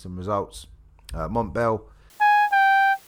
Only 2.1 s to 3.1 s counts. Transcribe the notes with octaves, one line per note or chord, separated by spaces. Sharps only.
G#5
G5